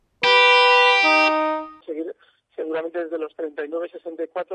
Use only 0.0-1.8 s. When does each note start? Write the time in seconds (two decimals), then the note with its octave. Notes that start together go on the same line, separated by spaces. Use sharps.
0.24 G4 B4
1.04 D#4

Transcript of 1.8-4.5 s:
seguir seguramente desde los 39,64